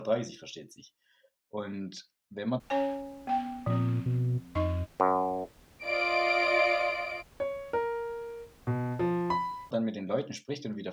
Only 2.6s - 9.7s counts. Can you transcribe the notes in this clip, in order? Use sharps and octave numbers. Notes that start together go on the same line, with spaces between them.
C#4 C#5 G#5
B3 G5
A#2 F3 C4
B2
F2 D#4 D#5 C#6
F#2
F4 D5 D#5 D7
C#5
A#4
B2
F3
B5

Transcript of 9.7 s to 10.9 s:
dann mit den Leuten spricht und wieder